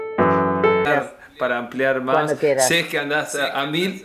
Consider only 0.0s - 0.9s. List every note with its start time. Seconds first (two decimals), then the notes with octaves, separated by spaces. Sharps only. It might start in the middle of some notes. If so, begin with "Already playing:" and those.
Already playing: A4
0.18 F#2 E3
0.64 A4